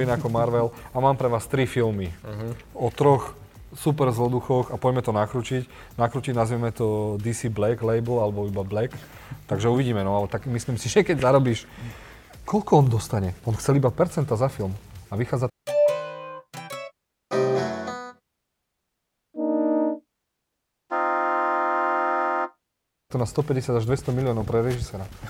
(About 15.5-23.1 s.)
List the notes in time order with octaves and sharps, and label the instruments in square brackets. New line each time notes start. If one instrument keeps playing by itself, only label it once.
[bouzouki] D5 G5 A5
D#3 B4 C5
E3 G5
C#5 E5
[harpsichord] A1 C3 G3 D#4 G4
F#2 E3 F#3 A3 F#4
B3
[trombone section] A#3 D4 D#4
[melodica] C4 D#4 F4